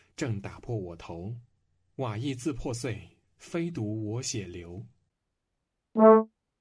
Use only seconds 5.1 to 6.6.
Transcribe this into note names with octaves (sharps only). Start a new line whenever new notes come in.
A3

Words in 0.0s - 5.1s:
正打破我头。”瓦亦自破碎，非独我血流。